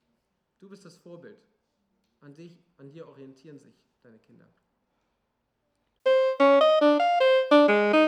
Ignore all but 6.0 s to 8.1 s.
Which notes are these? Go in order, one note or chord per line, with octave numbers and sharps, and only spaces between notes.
C5
C#4
D#5
D4
F5
C5
D4
G#3
D#4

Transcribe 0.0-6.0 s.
Du bist das Vorbild. An, dich, an dir orientieren sich deine Kinder.